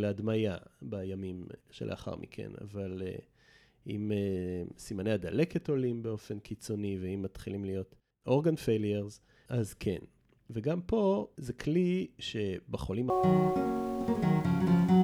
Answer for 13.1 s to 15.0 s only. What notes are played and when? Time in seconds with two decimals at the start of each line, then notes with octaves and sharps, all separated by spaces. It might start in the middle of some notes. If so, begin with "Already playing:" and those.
Already playing: F#4 C#5 F#5 C#6
13.23 D#3 F#3
13.56 A#3 C#4
14.01 C4
14.08 A#3
14.15 G#3
14.22 D#3 F#3
14.44 C#3 F3
14.60 F#3
14.67 C#3 F3
14.88 F#3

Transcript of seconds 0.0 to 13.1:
להדמיה בימים שלאחר מכן, אבל uh, אם uh, סימני הדלקת עולים באופן קיצוני, ואם מתחילים להיות אורגן פייליארס, אז כן. וגם פה זה כלי שבחולים